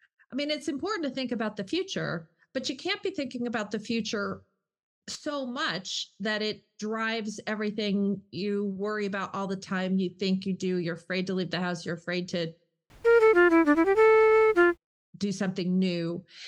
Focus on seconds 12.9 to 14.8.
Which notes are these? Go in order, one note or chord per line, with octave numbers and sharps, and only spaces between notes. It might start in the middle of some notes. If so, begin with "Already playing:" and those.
A#4
A4
F4
E4
D4
E4
G4
A4
F4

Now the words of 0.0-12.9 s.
I mean, it's important to think about the future, but you can't be thinking about the future so much that it drives everything you worry about all the time. You think you do, you're afraid to leave the house, you're afraid to